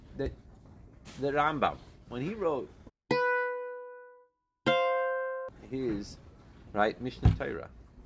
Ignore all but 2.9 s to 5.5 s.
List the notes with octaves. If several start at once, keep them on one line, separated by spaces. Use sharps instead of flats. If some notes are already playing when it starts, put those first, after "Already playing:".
B4
C5 F5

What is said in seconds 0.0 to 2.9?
that the Rambam when he wrote